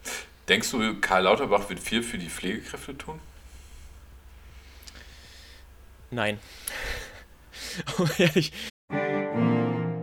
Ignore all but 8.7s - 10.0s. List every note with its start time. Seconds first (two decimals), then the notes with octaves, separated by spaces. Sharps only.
8.90 D3 G3 D4 G4
9.32 A#2 D3 E3 F3 A#3 C4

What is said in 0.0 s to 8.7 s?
Denkst du, Karl Lauterbach wird viel für die Pflegekräfte tun? Nein. um, ehrlich,